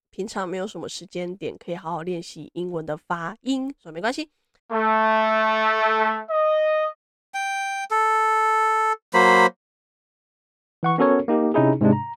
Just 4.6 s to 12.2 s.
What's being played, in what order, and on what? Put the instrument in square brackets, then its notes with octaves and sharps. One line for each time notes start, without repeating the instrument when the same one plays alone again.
[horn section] A3
D#5
[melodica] G5
A4
F#3 A#3 C5 B5
[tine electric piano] E3 F#5 C#6
B3 C#4 F#4 A4 A#4 C#5
A#3 D#4 G4
C3 C#4 D#4 E4 G#4
G#2 C3 G#3 D4
A#5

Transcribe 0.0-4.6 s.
平常没有什么时间点可以好好练习英文的发音，所以没关系。